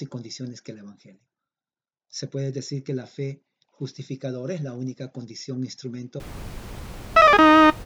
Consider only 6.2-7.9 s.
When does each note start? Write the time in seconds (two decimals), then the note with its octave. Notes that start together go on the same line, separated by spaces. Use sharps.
7.16 E5
7.22 D#5
7.27 D5
7.33 G#4
7.39 D#4